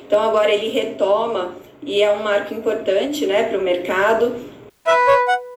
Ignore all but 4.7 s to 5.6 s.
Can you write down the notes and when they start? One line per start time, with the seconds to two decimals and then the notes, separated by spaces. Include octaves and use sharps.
4.87 B4 E5
5.08 C#5
5.28 F#5